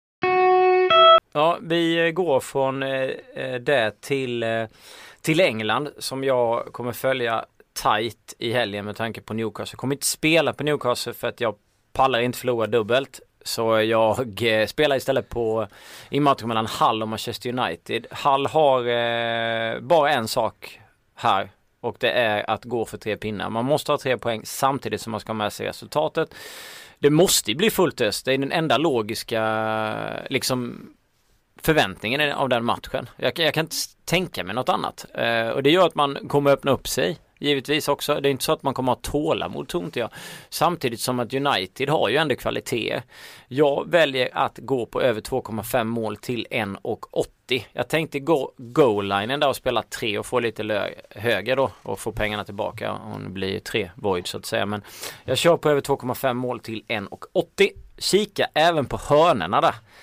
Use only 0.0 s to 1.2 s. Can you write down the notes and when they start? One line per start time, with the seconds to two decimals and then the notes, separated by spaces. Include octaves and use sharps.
0.23 F#4
0.90 E5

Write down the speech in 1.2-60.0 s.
Ja, vi eh, går från eh, eh, det till, eh, till England som jag kommer följa tight i helgen med tanke på Newcastle. Jag kommer inte spela på Newcastle för att jag pallar inte förlora dubbelt. Så jag eh, spelar istället på i matchen mellan Hull och Manchester United. Hull har eh, bara en sak här och det är att gå för tre pinnar. Man måste ha tre poäng samtidigt som man ska ha med sig resultatet. Det måste bli fullt ös. Det är den enda logiska liksom förväntningen av den matchen. Jag, jag kan inte tänka mig något annat. Eh, och det gör att man kommer öppna upp sig givetvis också. Det är inte så att man kommer att ha tålamod tror inte jag. Samtidigt som att United har ju ändå kvalitet. Jag väljer att gå på över 2,5 mål till 1,80. Jag tänkte gå goal-linen där och spela 3 och få lite högre då och få pengarna tillbaka. Och det blir tre void så att säga. Men jag kör på över 2,5 mål till 1,80. Kika även på hörnerna där.